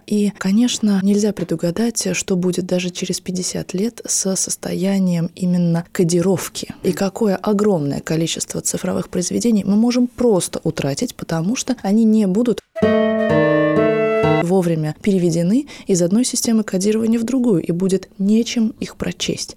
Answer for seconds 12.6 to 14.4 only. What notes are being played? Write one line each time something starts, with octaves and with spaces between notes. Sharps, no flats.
E5
A3 D#5
D#5
D#3 D5
A3 E5
D#3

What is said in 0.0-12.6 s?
И, конечно, нельзя предугадать, что будет даже через 50 лет со состоянием именно кодировки. И какое огромное количество цифровых произведений мы можем просто утратить, потому что они не будут